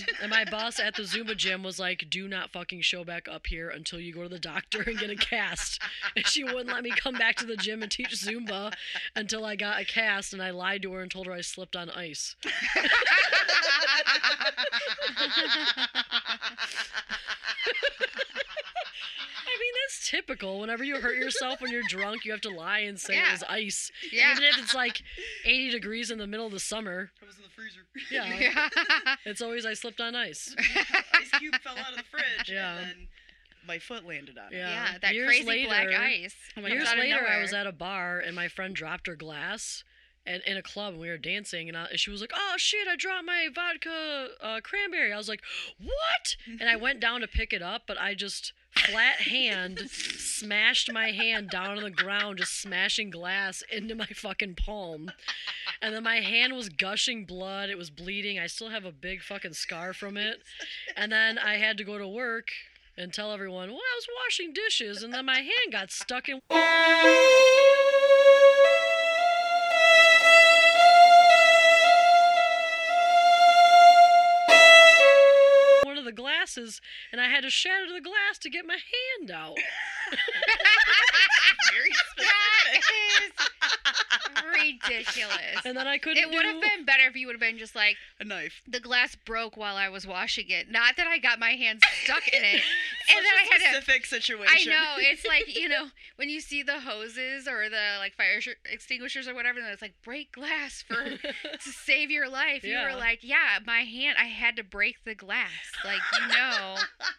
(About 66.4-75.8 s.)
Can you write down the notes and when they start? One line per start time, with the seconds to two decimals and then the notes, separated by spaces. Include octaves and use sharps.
66.51 E4
67.04 C5
67.57 C#5
68.64 E5
69.17 F5
69.70 E5
70.23 E5
70.77 F5
71.30 E5
71.84 F5
72.37 E5
72.90 F5
74.49 E5
75.03 C#5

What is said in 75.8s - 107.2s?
one of the glasses, and I had to shatter the glass to get my hand out. Very specific. is ridiculous. And then I couldn't It would have do- been better if you would have been just like, A knife. the glass broke while I was washing it. Not that I got my hand stuck in it. and Such then a I had to. specific I situation. know it's like you know when you see the hoses or the like fire extinguishers or whatever, and it's like break glass for to save your life. You were like, yeah, my hand, I had to break the glass. Like you know,